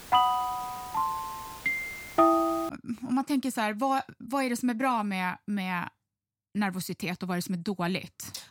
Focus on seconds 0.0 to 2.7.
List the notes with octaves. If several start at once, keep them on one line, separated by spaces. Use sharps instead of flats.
F#5 B5 D#6 F#7
A5 C6
C7
E4 E5 G5 D#6